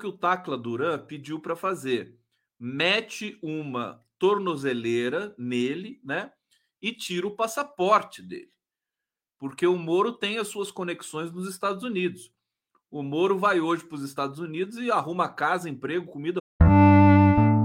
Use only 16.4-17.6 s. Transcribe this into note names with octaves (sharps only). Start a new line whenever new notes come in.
E2
G2 D4
A2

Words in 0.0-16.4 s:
que o Tacla Duran pediu para fazer. Mete uma tornozeleira nele, né? E tira o passaporte dele. Porque o Moro tem as suas conexões nos Estados Unidos. O Moro vai hoje para os Estados Unidos e arruma casa, emprego, comida,